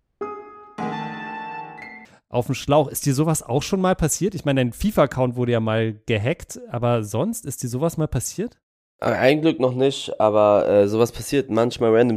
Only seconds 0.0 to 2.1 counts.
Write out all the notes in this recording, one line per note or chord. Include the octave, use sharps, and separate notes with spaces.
G#4 D#6
A#1 D#3 G#3 A3 F#5 G#5
A5
B6 C7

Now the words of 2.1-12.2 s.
auf dem Schlauch. Ist dir sowas auch schon mal passiert? Ich meine, dein FIFA-Account wurde ja mal gehackt, aber sonst ist dir sowas mal passiert? Äh, ein Glück noch nicht, aber äh, sowas passiert manchmal random.